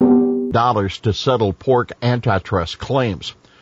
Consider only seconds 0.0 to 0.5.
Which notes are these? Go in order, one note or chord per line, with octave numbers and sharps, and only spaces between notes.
B3 G4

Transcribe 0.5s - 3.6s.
to settle pork antitrust claims.